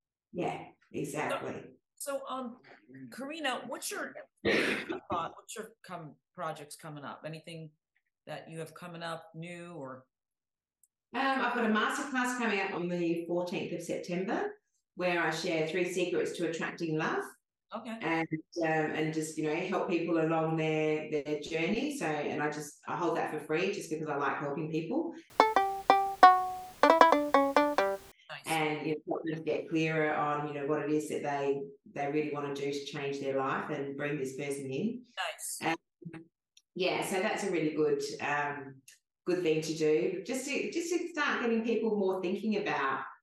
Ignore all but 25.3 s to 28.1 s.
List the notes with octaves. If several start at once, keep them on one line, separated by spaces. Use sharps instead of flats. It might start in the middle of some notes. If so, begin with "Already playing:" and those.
A4
G4
G4
F#4
D4
E4
E4
D4
C#4
D4
G3